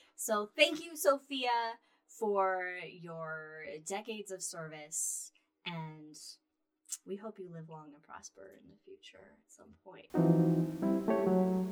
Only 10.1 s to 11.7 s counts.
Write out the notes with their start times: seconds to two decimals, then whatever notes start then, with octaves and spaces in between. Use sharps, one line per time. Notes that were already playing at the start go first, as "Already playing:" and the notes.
10.14 E3 F3 C4 D#4 F#4
10.82 G3 C4 E4
11.08 A3 G4 C#5
11.27 F#3